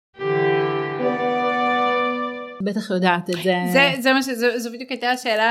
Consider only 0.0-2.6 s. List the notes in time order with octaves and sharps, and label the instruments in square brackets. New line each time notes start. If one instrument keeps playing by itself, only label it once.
[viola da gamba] D3 E3 G4
[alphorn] B3 [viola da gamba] D5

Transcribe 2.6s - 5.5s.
בטח יודעת את זה. זה, זה מה שזה, זו בדיוק הייתה השאלה